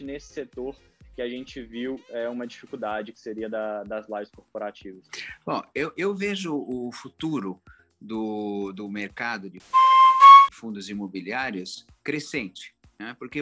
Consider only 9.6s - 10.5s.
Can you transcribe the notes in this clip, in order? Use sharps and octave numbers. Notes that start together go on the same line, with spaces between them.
C6
C#6